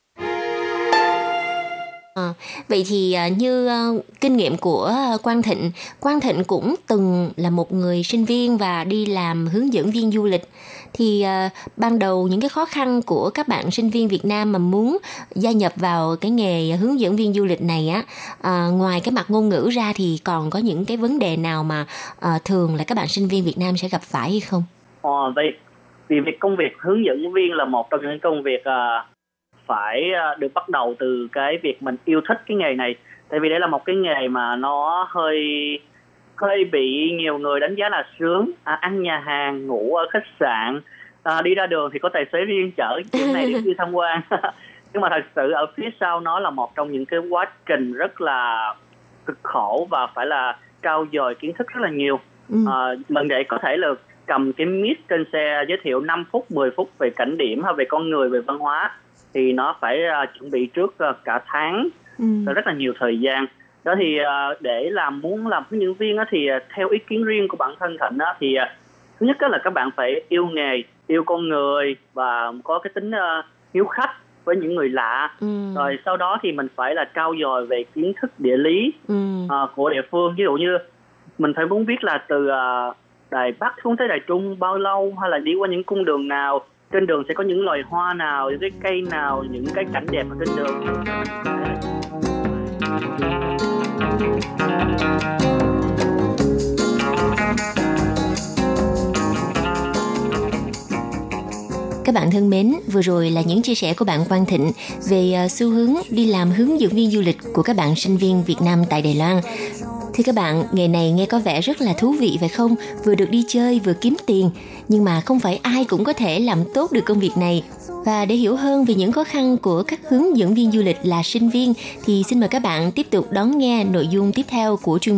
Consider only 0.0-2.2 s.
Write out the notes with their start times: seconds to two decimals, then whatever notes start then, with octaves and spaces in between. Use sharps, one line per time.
0.19 F4 G#4 A#4
0.92 F5 A5